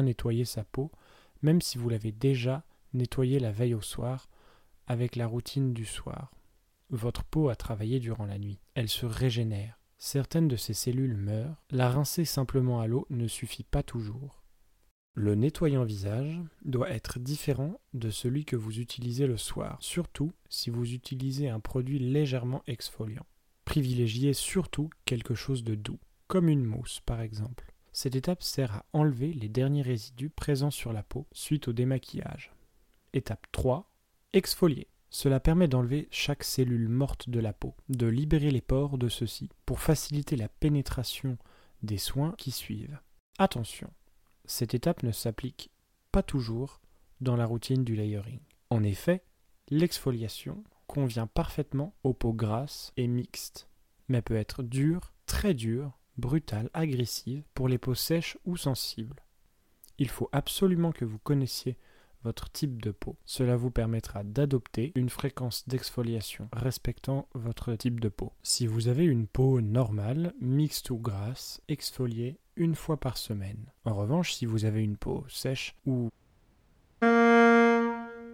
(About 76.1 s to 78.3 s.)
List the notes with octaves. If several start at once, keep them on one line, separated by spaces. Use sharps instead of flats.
A#3